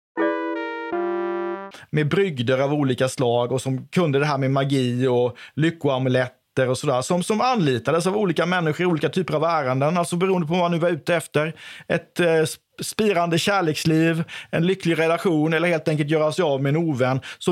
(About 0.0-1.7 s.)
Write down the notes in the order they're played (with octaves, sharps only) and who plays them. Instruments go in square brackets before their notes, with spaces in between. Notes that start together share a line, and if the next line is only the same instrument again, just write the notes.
[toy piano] E4 G#4 D5 [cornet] B4
[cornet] A#4
[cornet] G3 [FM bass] F4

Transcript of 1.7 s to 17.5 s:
med brygder av olika slag och som kunde det här med magi och lyckoamuletter och sådär, som, som anlitades av olika människor i olika typer av ärenden, alltså beroende på vad man nu var ute efter. Ett eh, spirande kärleksliv, en lycklig relation eller helt enkelt göra sig av med en ovän, så